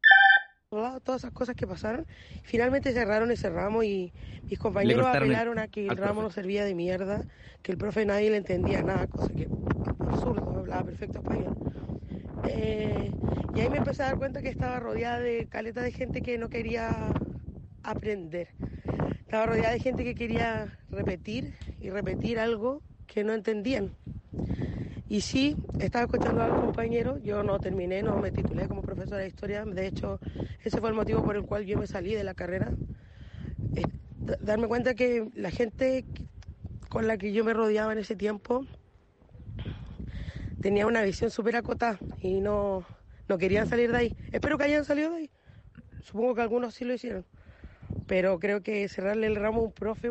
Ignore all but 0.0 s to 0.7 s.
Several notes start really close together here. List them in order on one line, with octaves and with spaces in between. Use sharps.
A6 G6 G5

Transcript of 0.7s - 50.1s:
bla, bla, todas esas cosas que pasaron. Finalmente cerraron ese ramo y mis compañeros apelaron a que el ramo profe. no servía de mierda, que el profe nadie le entendía nada, cosa que absurdo, hablaba perfecto español. Eh, y ahí me empecé a dar cuenta que estaba rodeada de caleta de gente que no quería aprender. Estaba rodeada de gente que quería repetir y repetir algo que no entendían. Y sí, estaba escuchando a los compañeros, yo no terminé, no me titulé como profesora de historia, de hecho ese fue el motivo por el cual yo me salí de la carrera. Eh, darme cuenta que la gente con la que yo me rodeaba en ese tiempo tenía una visión súper acotada y no, no querían salir de ahí. Espero que hayan salido de ahí, supongo que algunos sí lo hicieron. Pero creo que cerrarle el ramo a un profe,